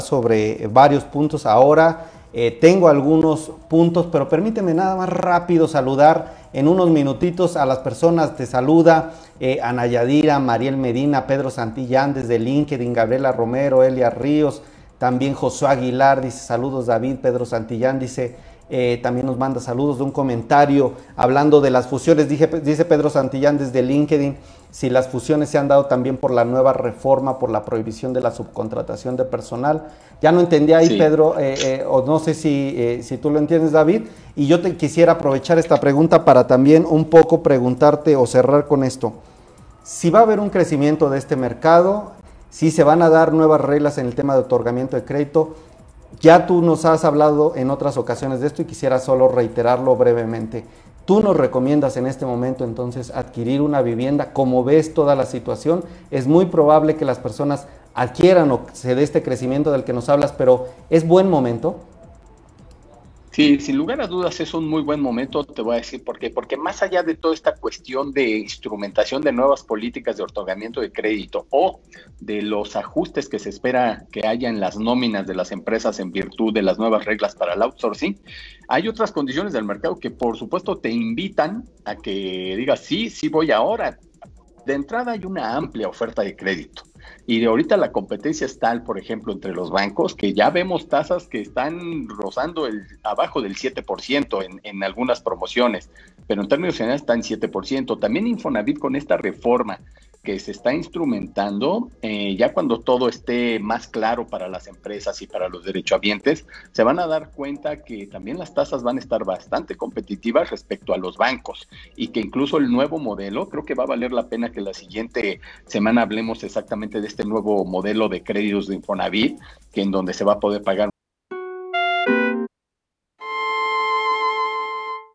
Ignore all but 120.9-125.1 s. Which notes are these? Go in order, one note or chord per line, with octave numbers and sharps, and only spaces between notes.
F#4
F5
A#3 C4 G4 B4
A4 C6